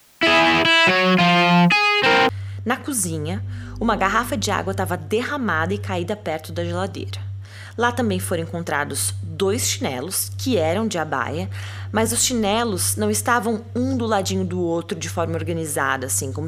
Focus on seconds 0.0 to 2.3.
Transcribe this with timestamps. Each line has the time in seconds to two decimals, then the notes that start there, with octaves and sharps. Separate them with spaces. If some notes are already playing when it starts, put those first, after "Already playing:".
0.23 E4 G#4
0.65 E4
0.87 F#3 C#5
1.18 F3 F4
1.71 G#4
2.03 C4 A#4